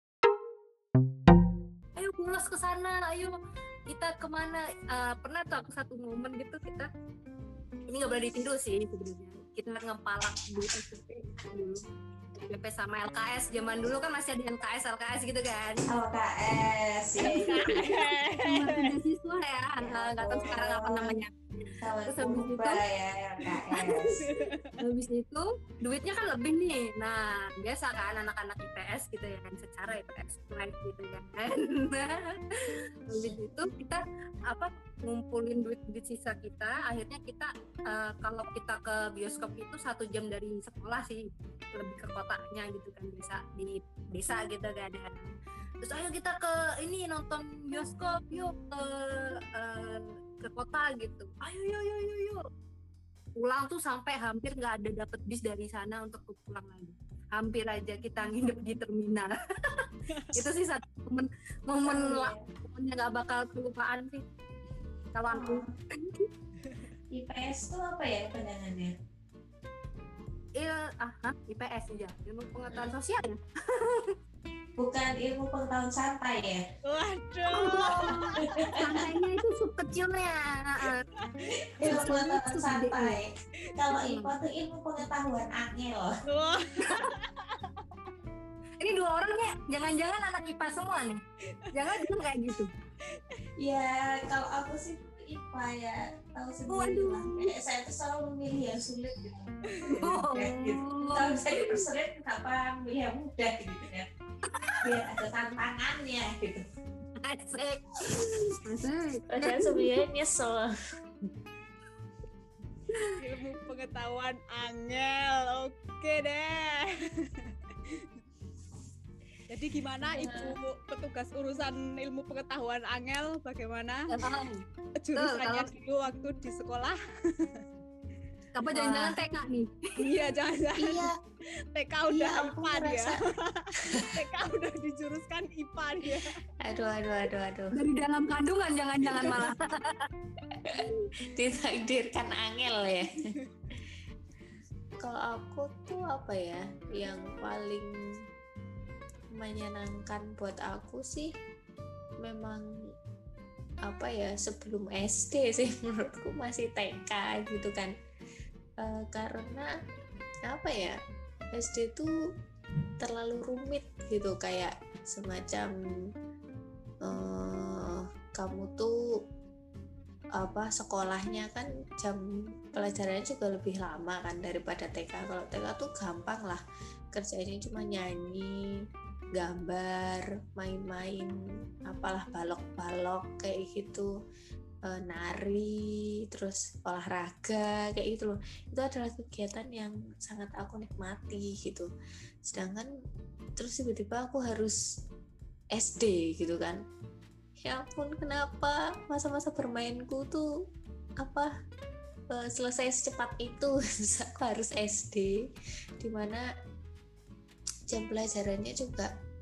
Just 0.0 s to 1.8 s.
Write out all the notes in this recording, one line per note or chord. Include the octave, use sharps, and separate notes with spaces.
G#4 A#4 C6 E6
C3
G#1 F3 B4 G5 A#5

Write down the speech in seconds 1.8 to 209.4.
ayo bolos ke sana ayo kita ke mana? Eh, pernah tuh aku satu momen gitu kita ini nggak boleh ditiru sih sebenarnya. Kita ngepalak di SMP dulu. SMP sama LKS zaman dulu kan masih ada LKS LKS gitu kan. LKS ya sama beasiswa ya Eh, nggak tahu sekarang apa namanya sama Terus habis berubah ya habis itu duitnya kan lebih nih. Nah biasa kan anak-anak IPS gitu ya kan secara IPS live gitu kan. Habis itu kita apa ngumpulin duit duit sisa kita. Akhirnya kita eh, kalau kita ke bioskop itu satu jam dari sekolah sih. Lebih ke kotanya gitu kan bisa di desa gitu kan ya. terus ayo kita ke ini nonton bioskop. Yuk ke eh, ke kota gitu. Ayo yuk yuk yuk yuk pulang tuh sampai hampir nggak ada dapet bis dari sana untuk pulang lagi. Hampir aja kita nginep di terminal. Itu sih satu momen momen Seru la- ya. momennya nggak bakal kelupaan sih. Kalau aku IPS tuh apa ya panjangannya iya ah IPS ya ilmu pengetahuan sosial ya bukan ilmu pengetahuan santai ya? Waduh. Santainya itu sub kecilnya ilmu Sosial pengetahuan itu santai. kalau Hmm. IPA tuh ilmu pengetahuan angel Wah, ini dua orangnya jangan-jangan anak IPA semua nih. Jangan jangan kayak gitu. Ya kalau aku sih IPA ya tahu sendiri Waduh. lah. Kayak saya tuh selalu memilih yang sulit gitu. Oh. Ya, gitu. kalau bisa dipersulit kenapa milih yang mudah gitu kan biar ada tantangannya gitu. Asik. Asik. Padahal sebenarnya nyesel. ilmu pengetahuan angel. Oke deh. Jadi gimana ibu petugas urusan ilmu pengetahuan angel? Bagaimana? Jurusannya dulu waktu di sekolah apa jangan-jangan TK nih? Iya jangan iya. TK udah iya IPA dia TK udah dijuruskan IPA dia. Aduh, aduh, aduh, aduh. dari dalam kandungan jangan-jangan malah. Ditakdirkan angel ya. Kalau aku tuh apa ya, yang paling menyenangkan buat aku sih memang apa ya sebelum SD sih menurutku masih TK gitu kan Eh, karena apa ya SD tuh terlalu rumit gitu kayak semacam eh kamu tuh apa sekolahnya kan jam pelajarannya juga lebih lama kan daripada TK kalau TK tuh gampang lah kerjanya cuma nyanyi gambar main-main apalah balok-balok kayak gitu e, nari terus olahraga kayak gitu loh. Itu adalah kegiatan yang sangat aku nikmati gitu. Sedangkan terus tiba-tiba aku harus SD gitu kan. Ya ampun kenapa masa-masa bermainku tuh apa uh, selesai secepat itu? Aku harus SD di mana jam pelajarannya juga